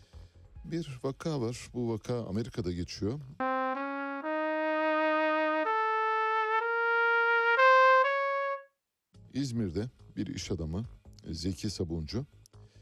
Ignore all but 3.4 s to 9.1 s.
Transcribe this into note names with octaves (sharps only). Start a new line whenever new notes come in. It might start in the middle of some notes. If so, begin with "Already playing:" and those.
Already playing: C4
C#4
D#4
A4
A#4
C5
C#5